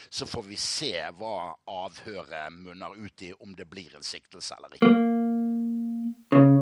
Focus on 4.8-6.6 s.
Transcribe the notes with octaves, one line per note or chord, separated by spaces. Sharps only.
A#3
C#3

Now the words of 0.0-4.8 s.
Så får vi se hva avhøret munner ut i, om det blir en siktelse eller